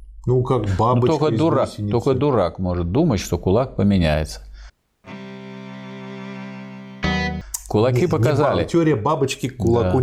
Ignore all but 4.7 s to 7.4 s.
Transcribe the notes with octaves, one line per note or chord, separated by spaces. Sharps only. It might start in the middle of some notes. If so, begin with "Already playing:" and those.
C3 G3
D#2 F#3 B3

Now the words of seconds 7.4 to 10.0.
Кулаки не, показали. Не, теория бабочки к кулаку да.